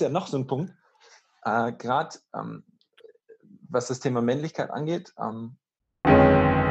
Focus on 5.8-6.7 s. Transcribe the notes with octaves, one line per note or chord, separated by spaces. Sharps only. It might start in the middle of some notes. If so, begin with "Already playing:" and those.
G1 F2 D#3 G#3 C#4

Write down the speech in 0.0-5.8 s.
ja noch so ein Punkt. Äh, Gerade ähm, was das Thema Männlichkeit angeht, ähm,